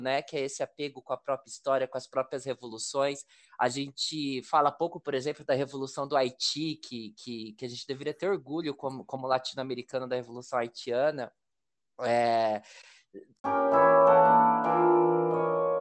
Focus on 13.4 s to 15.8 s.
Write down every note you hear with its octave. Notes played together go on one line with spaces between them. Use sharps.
C#4 G4 A#4
E3 E4 C#5
A#3 A4 D5 F#5
D4
E3 F4 A#4 D5
C#5 D#5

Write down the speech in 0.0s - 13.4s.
né, que é esse apego com a própria história, com as próprias revoluções. A gente fala pouco, por exemplo, da Revolução do Haiti, que, que, que a gente deveria ter orgulho como, como latino-americano da Revolução Haitiana. É,